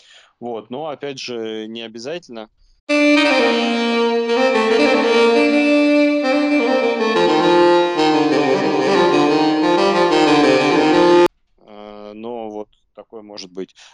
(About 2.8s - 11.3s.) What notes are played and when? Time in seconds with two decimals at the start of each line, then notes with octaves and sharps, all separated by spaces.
2.89 D4
3.16 D#4
3.24 D4
3.31 C4
3.39 A#3
4.28 A#3
4.37 C4
4.54 A3
4.70 A#3
4.79 D4
4.86 C4
4.94 A3
5.03 A#3
5.35 D4
5.52 D4
6.24 C4
6.33 D4
6.50 D4
6.60 A#3
6.67 C4
6.82 A#3
6.99 A3
7.15 F3
7.28 D#3
7.41 F3
7.97 D#3
8.14 D3
8.31 C3
8.38 D3
8.46 C3
8.55 G3
8.63 D#3
8.71 D3
8.80 C3
8.88 G3
8.95 F3
9.12 D3
9.29 D#3
9.62 F3
9.77 G3
9.94 F3
10.11 D#3
10.27 D3
10.43 C3
10.59 D3
10.71 F3
10.76 D#3
10.92 F3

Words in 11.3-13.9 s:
э, но вот такое может быть.